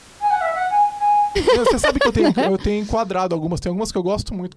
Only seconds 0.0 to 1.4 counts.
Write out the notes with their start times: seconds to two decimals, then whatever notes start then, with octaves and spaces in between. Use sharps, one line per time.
0.21 G#5
0.30 F#5
0.41 E5
0.55 F#5
0.70 G#5
0.99 G#5